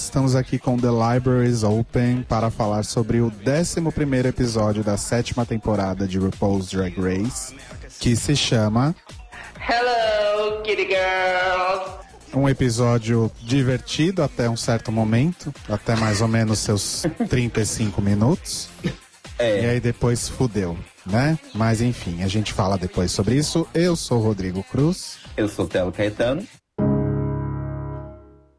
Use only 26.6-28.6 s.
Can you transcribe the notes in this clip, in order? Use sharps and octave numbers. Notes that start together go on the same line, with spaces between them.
C#2 G#2 G#3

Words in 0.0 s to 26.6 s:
Estamos aqui com The Libraries Open para falar sobre o 11 episódio da sétima temporada de RuPaul's Drag Race, que se chama Hello, kitty girls! um episódio divertido até um certo momento, até mais ou menos seus 35 minutos. É. E aí depois fudeu, né? Mas enfim, a gente fala depois sobre isso. Eu sou o Rodrigo Cruz. Eu sou o Telo Caetano.